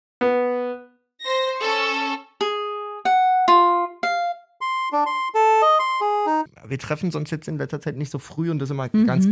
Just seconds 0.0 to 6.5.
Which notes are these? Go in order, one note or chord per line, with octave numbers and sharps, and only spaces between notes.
B3
C5 A#6
C#4 A4 C#6
G#4
F#5
F4
F5
C6
D4
C6
A4
D#5
C6
G#4
D#4